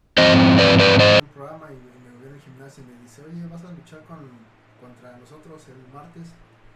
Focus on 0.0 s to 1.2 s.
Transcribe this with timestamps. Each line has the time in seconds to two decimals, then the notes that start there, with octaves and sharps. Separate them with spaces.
0.18 G#2 F3 C4 C5 D#5
0.59 B4 D5
0.80 B4 D5
1.00 C5 D#5